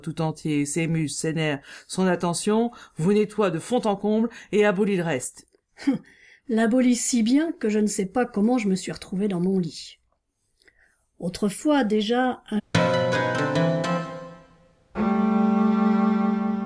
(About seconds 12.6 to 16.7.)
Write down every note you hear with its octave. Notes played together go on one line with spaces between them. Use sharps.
B2 F3 F#3 F4 B4 E5
B5
D#4 G#4 B4 C#5
D3 C4
E3
F3 C4
G3 A3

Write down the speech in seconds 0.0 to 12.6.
tout entier, ses muscles, ses nerfs, son attention, vous nettoie de fond en comble et abolit le reste. L'abolit si bien que je ne sais pas comment je me suis retrouvé dans mon lit. Autrefois déjà, un